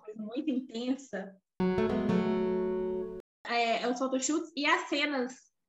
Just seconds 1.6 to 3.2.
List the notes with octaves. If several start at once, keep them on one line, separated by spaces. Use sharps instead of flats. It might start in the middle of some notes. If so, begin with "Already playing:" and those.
Already playing: F#3
A3
G#3 B3
F#3 A3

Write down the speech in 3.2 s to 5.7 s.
É, é os photoshoots e as cenas